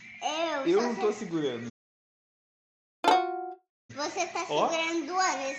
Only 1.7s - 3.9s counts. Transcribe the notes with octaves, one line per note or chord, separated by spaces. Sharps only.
F4 F#4 A4